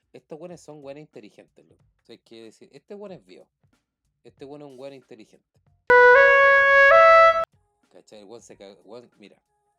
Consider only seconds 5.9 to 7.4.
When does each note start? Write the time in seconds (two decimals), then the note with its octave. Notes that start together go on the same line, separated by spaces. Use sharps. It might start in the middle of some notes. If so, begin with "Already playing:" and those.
Already playing: B4
6.16 C#5
6.91 E5